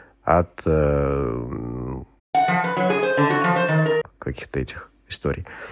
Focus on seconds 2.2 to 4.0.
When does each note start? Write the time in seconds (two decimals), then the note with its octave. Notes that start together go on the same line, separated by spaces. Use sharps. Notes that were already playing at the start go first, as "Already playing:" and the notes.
2.35 F#5
2.48 F3
2.64 B4
2.77 F#3
2.90 G#4
3.03 C5
3.17 D3
3.30 F#4
3.44 F3
3.56 C5
3.68 D#3
3.86 A#4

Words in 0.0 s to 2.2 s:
от э,